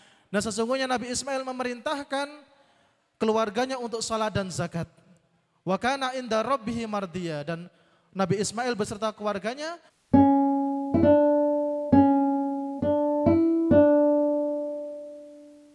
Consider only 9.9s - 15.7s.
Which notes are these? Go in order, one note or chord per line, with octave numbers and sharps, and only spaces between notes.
C#4
E4
D4
C#4
D4
E4
D4